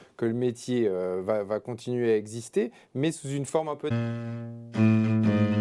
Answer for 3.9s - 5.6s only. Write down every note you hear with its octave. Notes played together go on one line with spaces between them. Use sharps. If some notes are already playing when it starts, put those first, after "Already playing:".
Already playing: A#2
A2
G#2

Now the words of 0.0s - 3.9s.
que le métier euh, va, va, continuer à exister, mais sous une forme un peu